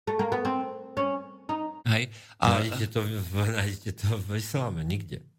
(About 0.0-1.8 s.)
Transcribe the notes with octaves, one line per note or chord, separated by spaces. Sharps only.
A3
A#3
B3
C4
C#4
D#4